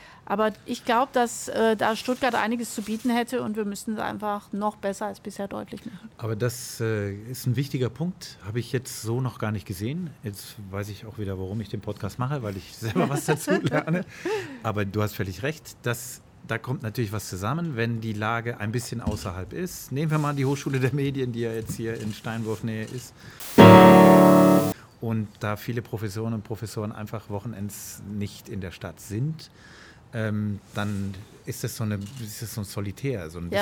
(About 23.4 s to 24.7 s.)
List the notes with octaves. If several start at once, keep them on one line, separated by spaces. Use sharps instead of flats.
A2 D3 F#3 A3 F#4 A#4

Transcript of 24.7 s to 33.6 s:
Und da viele Professoren und Professoren einfach wochenends nicht in der Stadt sind, ähm, dann ist das so, eine, ist das so ein Solitär, so ein ja.